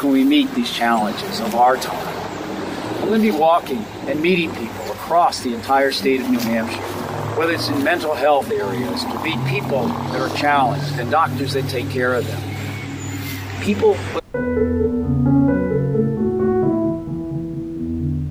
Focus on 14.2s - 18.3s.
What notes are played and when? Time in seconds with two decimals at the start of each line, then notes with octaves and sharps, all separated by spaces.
14.34 E2 B4
14.56 E2 A4
14.79 E2 A4
15.03 C#3 B3
15.25 E2 C#4
15.48 F#3 B4
15.70 C#3 A4
15.94 A2 A4
16.17 A2 F#4
16.39 A2 F#4
16.62 E3 E4
16.84 E3
17.07 E3
17.31 E3
17.53 E3
17.76 E2
17.99 D3